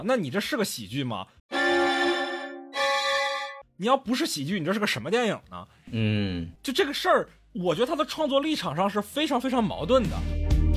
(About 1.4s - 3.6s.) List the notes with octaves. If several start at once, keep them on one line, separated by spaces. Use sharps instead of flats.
C#4 F4 D5 G5 A6
C#5 G#5 C#6 D6 A6 B6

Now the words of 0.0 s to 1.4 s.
那你这是个喜剧吗？